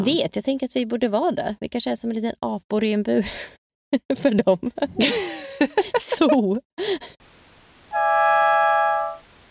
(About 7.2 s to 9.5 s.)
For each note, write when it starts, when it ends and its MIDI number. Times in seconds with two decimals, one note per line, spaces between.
7.94 9.16 74
7.94 9.16 76
7.94 9.16 80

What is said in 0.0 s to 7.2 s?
vet, jag tänker att vi borde vara det. Vi kanske är som en liten apor i en bur för dem. så.